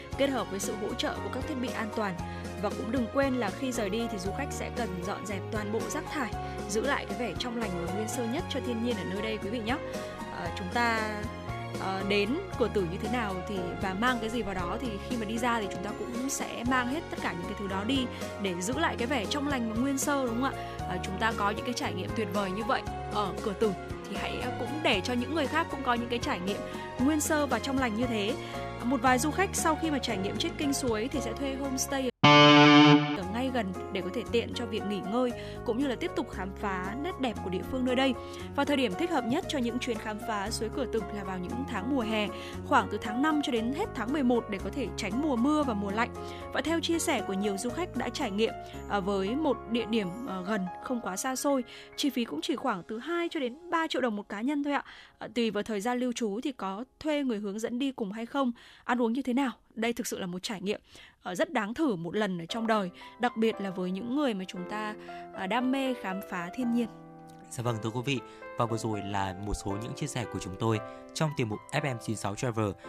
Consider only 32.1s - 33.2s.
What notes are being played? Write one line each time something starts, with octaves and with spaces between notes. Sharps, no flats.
D3 D4